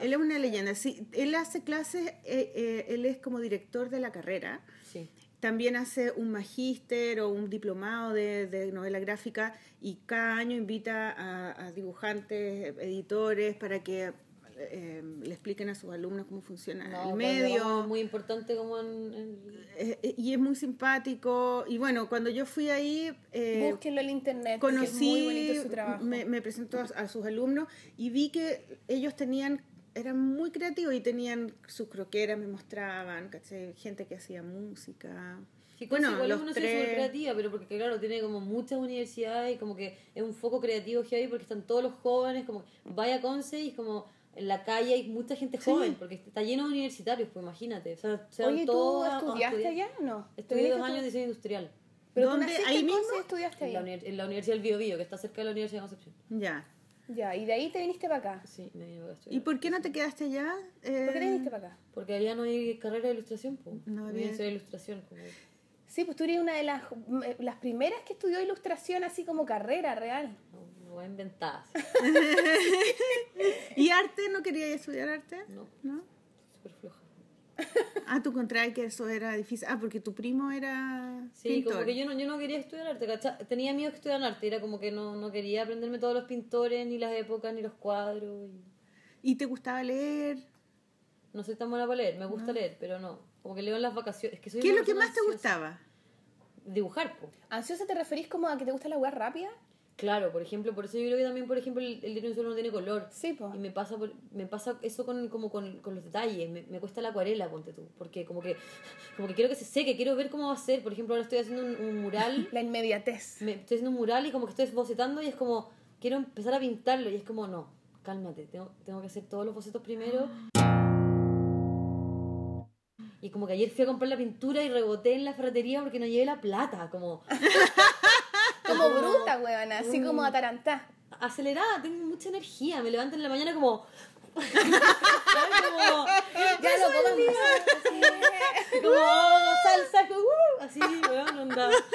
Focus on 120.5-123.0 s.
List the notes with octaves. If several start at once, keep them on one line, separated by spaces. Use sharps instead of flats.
F2 A#2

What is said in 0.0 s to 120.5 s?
Él es una leyenda, sí. Él hace clases, eh, eh, él es como director de la carrera. Sí. También hace un magíster o un diplomado de, de novela gráfica y cada año invita a, a dibujantes, editores, para que eh, le expliquen a sus alumnos cómo funciona No, el medio. es muy importante como en... en- Eh, eh, y es muy simpático. Y bueno, cuando yo fui ahí, eh, Búsquenlo en internet. conocí, es muy bonito su trabajo. me, me presentó a, a sus alumnos y vi que ellos tenían, eran muy creativos y tenían sus croqueras, me mostraban, ¿cachai? gente que hacía música. Sí, bueno, igual los una tres- creativa, pero porque claro, tiene como muchas universidades y como que es un foco creativo que hay porque están todos los jóvenes, como vaya Conce y es como en la calle hay mucha gente joven, porque está lleno de universitarios, pues imagínate. O sea, Oye, ¿tú estudiaste allá? No. Estudié ¿Te dos años de diseño industrial. Pero ¿Dónde? ¿Ahí mismo? Estudiaste En la, en la Universidad del Bio, Bio, que está cerca de la Universidad de Concepción. Ya. Ya, y de ahí te viniste para acá. Sí, me vine para acá ¿Y por qué no te quedaste allá? Eh, ¿Por qué te viniste para acá? Porque allá no hay carrera de ilustración, pues. No No había- de ilustración. Como... Sí, pues tú eres una de las, eh, las primeras que estudió ilustración así como carrera real. No, no voy a inventar. ¿Y arte? ¿No querías estudiar arte? No. ¿No? Súper floja. Ah, tú contraes que eso era difícil. Ah, porque tu primo era Sí, pintor. como que yo no, yo no quería estudiar arte, ¿cachai? Tenía amigos que estudian arte, era como que no, no quería aprenderme todos los pintores, ni las épocas, ni los cuadros. y ¿Y te gustaba leer? No soy tan buena para leer, me gusta leer, pero no. Como que leo en las vacaciones. Es que soy ¿Qué es lo que más te gustaba? Dibujar, po. ¿Ansiosa te referís como a que te gusta la weá rápida? Claro, por ejemplo, por eso yo creo que también, por ejemplo, el, el diario solo no tiene color. Sí, po. Y me pasa, por- me pasa eso con, como con, con los detalles. Me, me cuesta la acuarela, ponte tú. Porque como que, como que quiero que se seque, quiero ver cómo va a ser. Por ejemplo, ahora estoy haciendo un, un mural. La inmediatez. me, estoy haciendo un mural y como que estoy bocetando y es como, quiero empezar a pintarlo y es como, no, cálmate, tengo, tengo que hacer todos los bocetos primero.